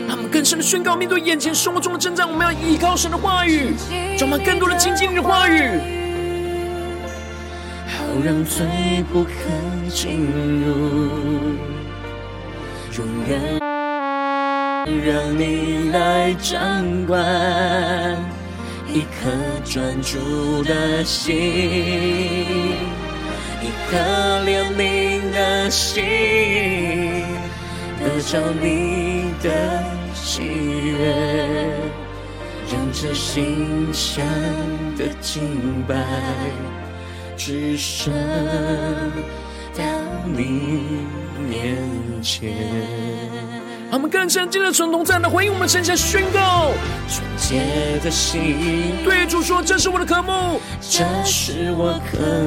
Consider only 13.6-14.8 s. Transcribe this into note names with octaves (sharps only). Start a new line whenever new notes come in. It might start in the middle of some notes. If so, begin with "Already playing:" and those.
Already playing: D4
C#4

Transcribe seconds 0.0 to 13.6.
让我们更深的宣告，面对眼前生活中的征战，我们要依靠神的话语，充满更多的亲近你的话语。好让罪不可进入，永远